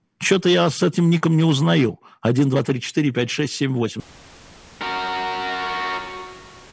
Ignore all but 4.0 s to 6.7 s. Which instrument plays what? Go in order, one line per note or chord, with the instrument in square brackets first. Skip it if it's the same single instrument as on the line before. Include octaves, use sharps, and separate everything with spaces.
[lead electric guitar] F#4 A#4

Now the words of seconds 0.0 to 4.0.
что-то я с этим ником не узнаю. 1, 2, 3, 4, 5, 6, 7, 8.